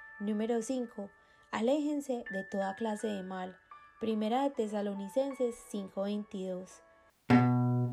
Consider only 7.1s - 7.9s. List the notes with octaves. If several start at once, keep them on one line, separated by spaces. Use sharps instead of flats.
B2